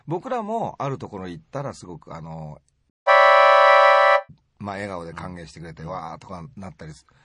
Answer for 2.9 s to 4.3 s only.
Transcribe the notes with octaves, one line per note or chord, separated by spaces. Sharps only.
C#5 D5 E5 G5 B5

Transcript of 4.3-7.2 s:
まあ、笑顔で歓迎してくれて、わーとかなったりす